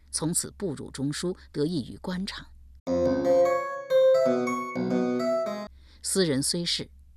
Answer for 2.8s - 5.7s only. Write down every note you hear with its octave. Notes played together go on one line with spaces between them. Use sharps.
F2
C#2
F3
C#5
C5
E5
B2
C#6
B1
B2
E5
G#3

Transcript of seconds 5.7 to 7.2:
斯人虽逝，